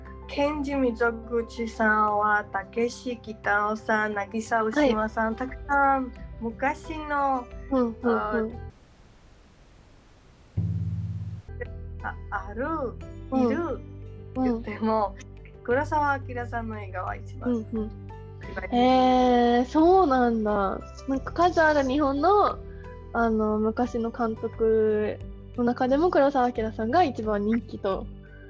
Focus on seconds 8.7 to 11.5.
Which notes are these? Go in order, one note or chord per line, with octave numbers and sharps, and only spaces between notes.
F#2 A2 E3